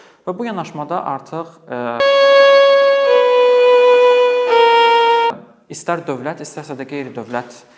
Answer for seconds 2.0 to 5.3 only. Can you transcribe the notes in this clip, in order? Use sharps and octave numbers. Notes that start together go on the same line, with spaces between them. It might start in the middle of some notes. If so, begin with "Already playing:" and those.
Already playing: C#5
B4
A#4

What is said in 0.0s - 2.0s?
Və bu yanaşmada artıq